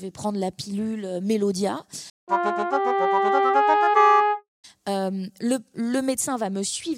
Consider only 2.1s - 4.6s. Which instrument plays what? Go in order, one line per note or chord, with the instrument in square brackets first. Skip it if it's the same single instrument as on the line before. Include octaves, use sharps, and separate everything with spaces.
[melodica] G3 [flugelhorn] F4
[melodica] G#3
G#3
[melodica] C#4 [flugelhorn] G4
[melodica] B3
F#3
G3
G#3
C#4
C4
[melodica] C#4 [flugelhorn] G#4
[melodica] D#4
F4
[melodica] G4 [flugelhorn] G#4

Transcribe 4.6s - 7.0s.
Euh, le, médecin va me suivre